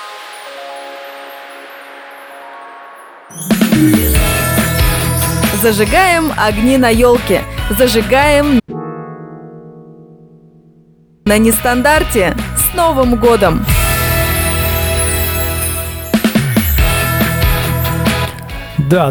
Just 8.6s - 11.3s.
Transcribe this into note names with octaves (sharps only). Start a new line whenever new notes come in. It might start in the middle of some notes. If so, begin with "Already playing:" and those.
D#3 E3 A#3 F#4 G#4 A4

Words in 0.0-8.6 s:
Зажигаем огни на елке. Зажигаем